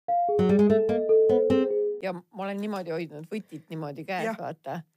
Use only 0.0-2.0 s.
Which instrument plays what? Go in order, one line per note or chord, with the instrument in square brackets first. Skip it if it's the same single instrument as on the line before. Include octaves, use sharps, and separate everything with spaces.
[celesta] F5
G#4
[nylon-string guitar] F#3
[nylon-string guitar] G3 [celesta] G#4
[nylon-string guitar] G#3
[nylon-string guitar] A3 [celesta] A4
[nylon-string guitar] A#3 [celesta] D#5
[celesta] A4
[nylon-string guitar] B3 [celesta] C5
[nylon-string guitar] C4 [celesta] G#4
[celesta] G#4